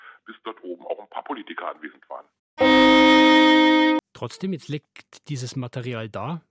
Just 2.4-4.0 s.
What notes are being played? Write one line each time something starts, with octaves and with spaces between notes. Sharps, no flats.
C4 D#4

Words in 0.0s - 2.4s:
bis dort oben auch ein paar Politiker anwesend waren.